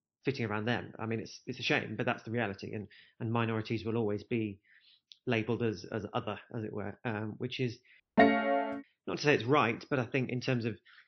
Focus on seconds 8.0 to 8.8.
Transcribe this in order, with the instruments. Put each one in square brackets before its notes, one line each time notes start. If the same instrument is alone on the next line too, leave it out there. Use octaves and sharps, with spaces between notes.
[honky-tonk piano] A3 C#4 F5 A#6 C#7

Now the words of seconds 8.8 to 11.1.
not to say it's right, but I think in terms of